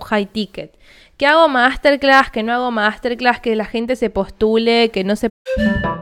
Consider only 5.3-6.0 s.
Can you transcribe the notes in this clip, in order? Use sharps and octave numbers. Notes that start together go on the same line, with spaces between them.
C5
A3 D5
G3
D3
E3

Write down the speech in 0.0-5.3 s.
high ticket. Que hago masterclass, que no hago masterclass, que la gente se postule, que no se